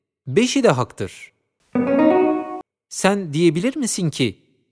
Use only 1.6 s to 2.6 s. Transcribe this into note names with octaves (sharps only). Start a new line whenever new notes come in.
B3
C#4
D#4
F#4